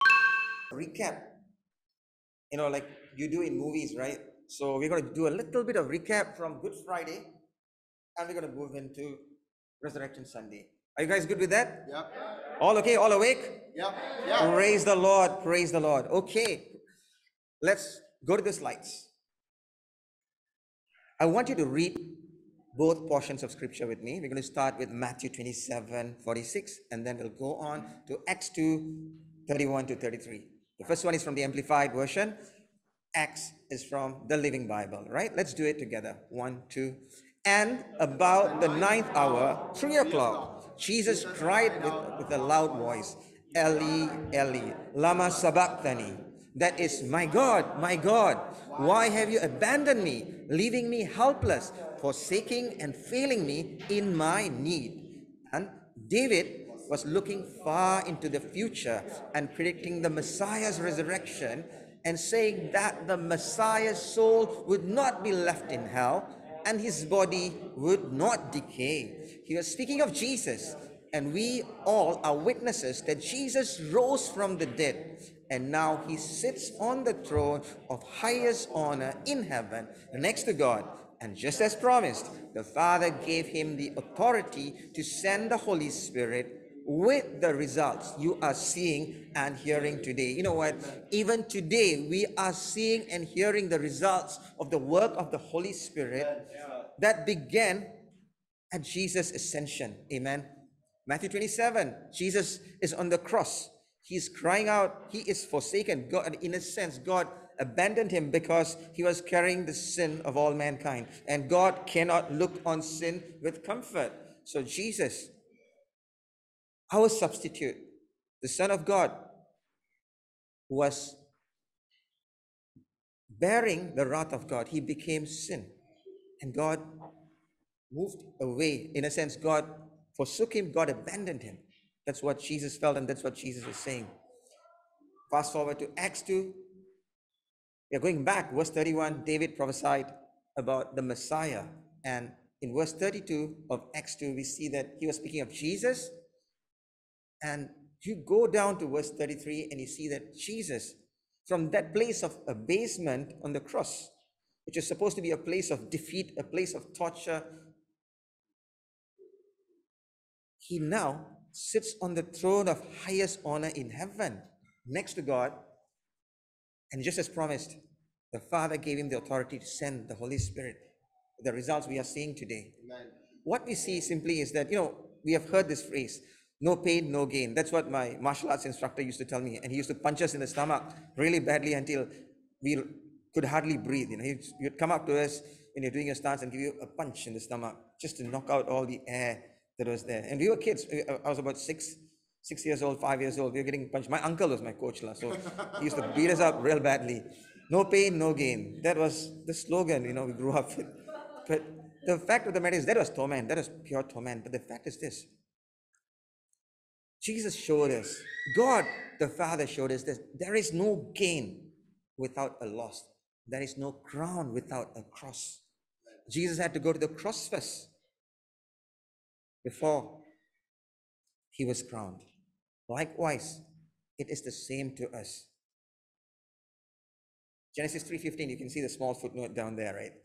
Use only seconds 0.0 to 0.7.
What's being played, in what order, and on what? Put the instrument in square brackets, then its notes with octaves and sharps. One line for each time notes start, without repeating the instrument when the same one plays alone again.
[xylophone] C#6
G6
E7